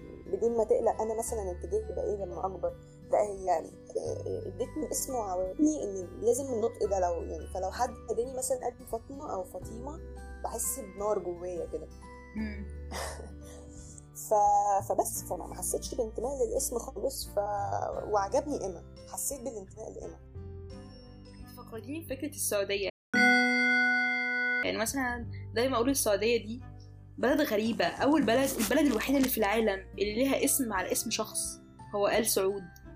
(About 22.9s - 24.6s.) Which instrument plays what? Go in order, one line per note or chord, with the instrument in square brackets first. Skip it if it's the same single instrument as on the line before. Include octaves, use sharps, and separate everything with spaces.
[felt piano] B3 [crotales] F#6 B6 C7